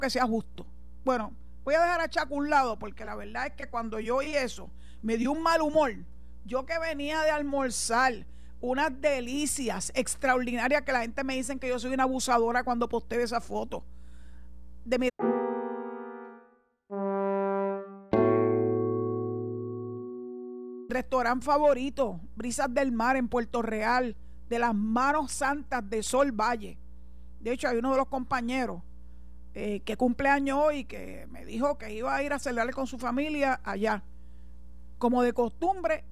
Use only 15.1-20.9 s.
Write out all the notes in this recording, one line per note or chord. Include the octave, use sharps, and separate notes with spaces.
A#3 B3 G4 G#4
G3
A2 B3 F#4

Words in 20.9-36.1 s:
restaurante favorito, Brisas del Mar en Puerto Real, de las manos santas de Sol Valle. De hecho, hay uno de los compañeros eh, que cumple año hoy que me dijo que iba a ir a celebrarle con su familia allá. Como de costumbre,